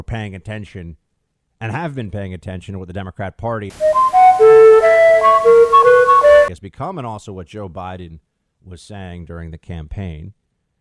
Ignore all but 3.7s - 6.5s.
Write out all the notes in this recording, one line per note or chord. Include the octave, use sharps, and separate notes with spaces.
D#5
C6
F#5
A4
E5
C#6
A#4
C#6
B4
C#6
D5